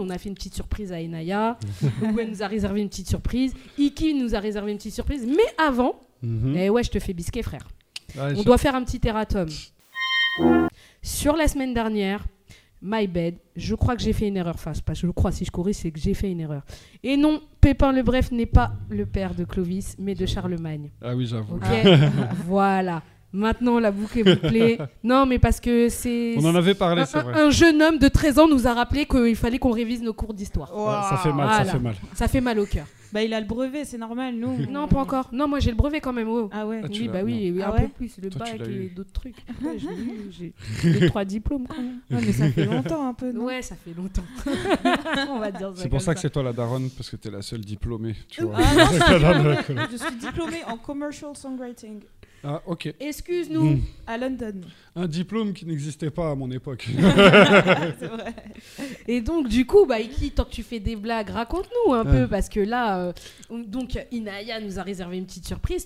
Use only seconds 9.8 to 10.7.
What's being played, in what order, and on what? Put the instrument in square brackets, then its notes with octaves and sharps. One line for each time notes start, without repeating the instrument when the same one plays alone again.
[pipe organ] C6 A#6
[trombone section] E2 [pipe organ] F4